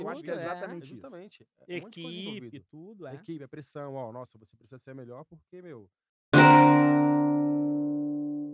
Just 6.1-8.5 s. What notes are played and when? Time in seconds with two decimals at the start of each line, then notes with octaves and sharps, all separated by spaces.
6.33 D3 C4 A#4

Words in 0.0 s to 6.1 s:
eu acho que é exatamente isso. Justamente. É um Equipe, tudo, é. Equipe, a pressão, ó, nossa, você precisa ser melhor porque, meu,